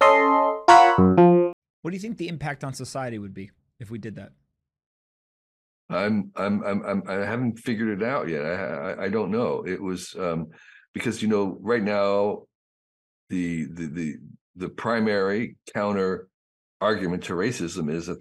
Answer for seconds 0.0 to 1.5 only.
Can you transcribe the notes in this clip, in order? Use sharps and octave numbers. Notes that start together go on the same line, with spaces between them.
C#4 A4 D#5 C6
F4 A#4 C#5 F#5 B5 E6
F#2
F3